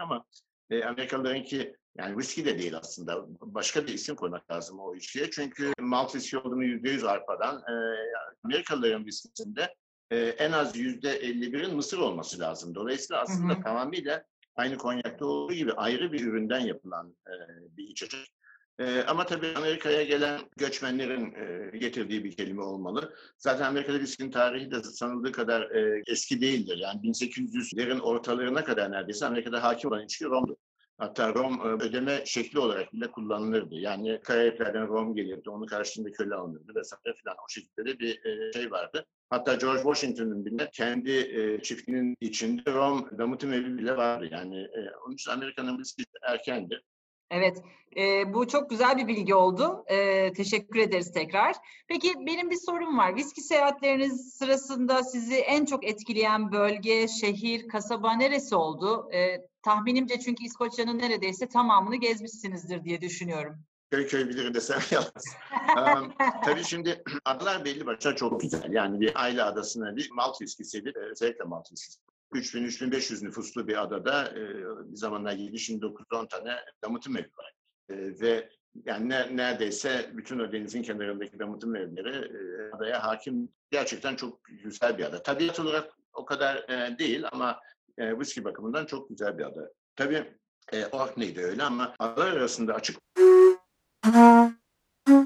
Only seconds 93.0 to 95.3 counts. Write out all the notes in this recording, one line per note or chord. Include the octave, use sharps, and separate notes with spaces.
F#4
A3
A#3
C#4